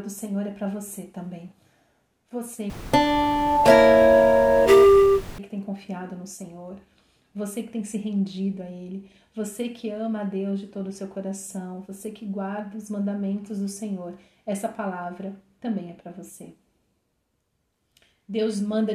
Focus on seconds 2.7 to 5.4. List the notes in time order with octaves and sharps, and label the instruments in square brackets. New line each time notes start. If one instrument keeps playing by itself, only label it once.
[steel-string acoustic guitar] D4
[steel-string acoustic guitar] A#3 E4 A#4 [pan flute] C#5
[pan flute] G4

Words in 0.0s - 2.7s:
do Senhor é para você também. Você